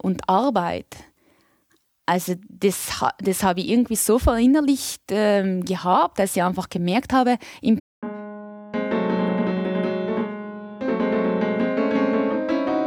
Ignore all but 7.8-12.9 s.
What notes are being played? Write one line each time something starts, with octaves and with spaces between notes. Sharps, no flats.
G#3
G#3 C4
F#3 A3
F#3
G#3
F#3
G#3
F#3
G#3
F#3
G#3
F#3
A3
G#3
C4
F#3 A3
G#3 C4
F#3 A3
F#3
G#3
G#3 C4
A3 C#4
C#4
G#3 C4
A3 C#4
C4 D#4
C#4 E4
D#4 F#4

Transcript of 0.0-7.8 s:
und Arbeit, also das, das habe ich irgendwie so verinnerlicht ähm, gehabt, dass ich einfach gemerkt habe, im